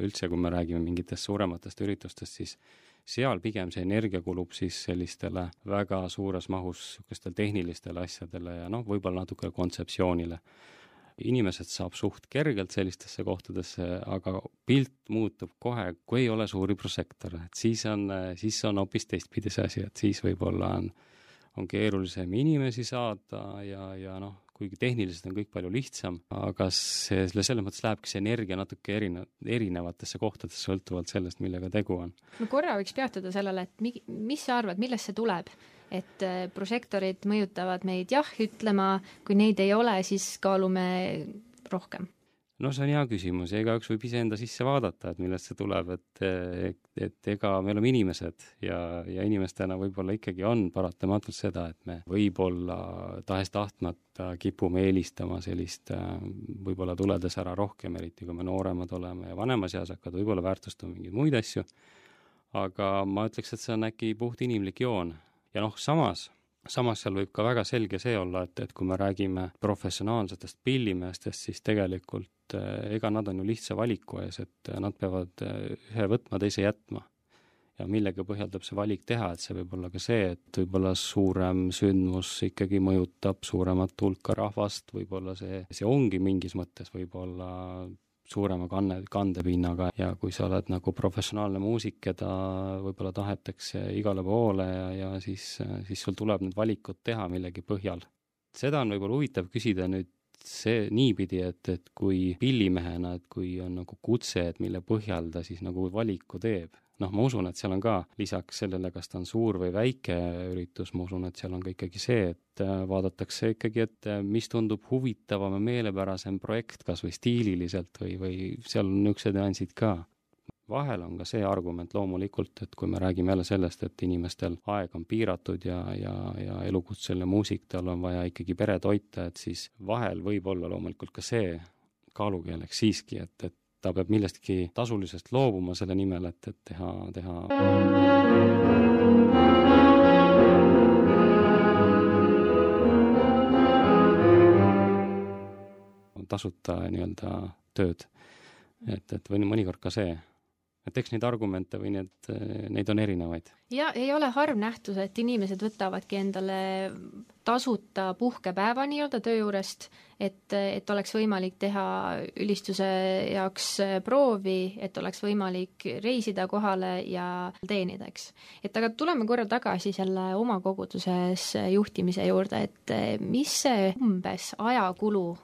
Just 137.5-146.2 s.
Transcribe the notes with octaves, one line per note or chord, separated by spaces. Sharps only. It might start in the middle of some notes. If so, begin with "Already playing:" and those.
Already playing: C#4
G2 E3
G2 F3 C#4
G#2 F3 A#3
E2 C#3 E3 A#3
G2 E3 A#3
E2 C#3 F3 C4
E2 C#3 E3 C#4
F2 E3 C#4
F2 C3 F3 A#3
F2 C3 E3
F2 C3 F3 G#3
F2 C3 E3
G2 E3
G2 F3 G#3
E2 E3
E2 C#3 E3 A#3
E2 C3 E3 C4
E2 C#3 F3 C4
F2 E3 G#3
G#2 E3 F3
G2 G3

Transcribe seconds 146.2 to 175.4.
tasuta nii-öelda tööd. et, et või mõnikord ka see et eks neid argumente või need, neid on erinevaid. ja ei ole harv nähtus, et inimesed võtavadki endale tasuta puhkepäeva nii-öelda töö juurest, et, et oleks võimalik teha ülistuse jaoks proovi, et oleks võimalik reisida kohale ja teenida, eks. et aga tuleme korra tagasi selle oma koguduses juhtimise juurde, et mis see umbes ajakulu